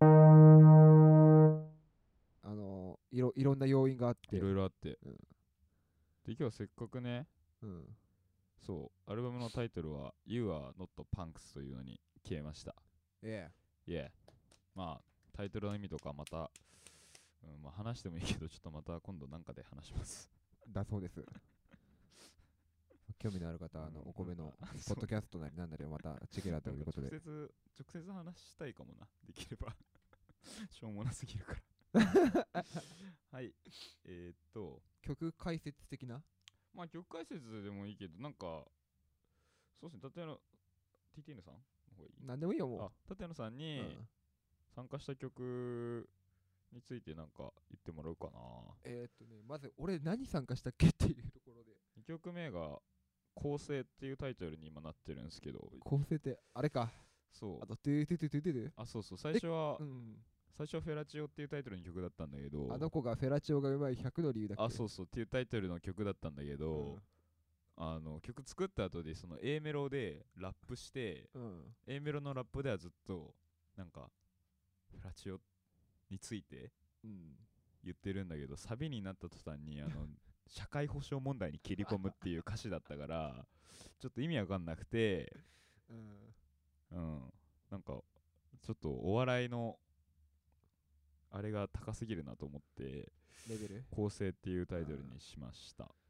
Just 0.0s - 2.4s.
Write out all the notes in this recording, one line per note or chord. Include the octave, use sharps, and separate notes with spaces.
D#3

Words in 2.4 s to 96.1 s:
あのいろいろんな要因があって。いろいろあって、うん。で今日せっかくねうん。そうアルバムのタイトルは「You are not punks」というのに決めました。えいえまあタイトルの意味とかまた、うんまあ、話してもいいけどちょっとまた今度なんかで話します。えだそうです。興味のある方はあのうん。お米のポッドキャストなりなんなりをまたチェケラということ直で接直接話したいかもな。できれば。しょうもなすぎるから。はい。えー、っと。曲解説的な？まあ曲解説でもいいけどなんかそうですね立山 TTN さんの方がいい？なんでもいいよもあ立山さんう、にうん。参加した曲についてなんか言ってもらおうかな。えーっとねまず俺何参加したっけっていうところで。2曲目が「構成」っていうタイトルに今なってるんですけど。構成ってあれか。そう。あとトゥートゥトゥトゥトゥあそうそう。最初はうん。最初はフェラチオっていうタイトルの曲だったんだけど。あの子がフェラチオがうまい100の理由だっけ。あそうそう。っていうタイトルの曲だったんだけど、あの曲作った後でその A メロでラップしてうん、うん、A メロのラップではずっと なんかフェラチオについてうん、言ってるんだけどサビになった途端にあの社会保障問題に切り込むっていう歌詞だったからちょっと意味わかんなくてうん、うん。なんかちょっとお笑いのあれが高すぎるなと思ってレベル「構成」っていうタイトルにしました。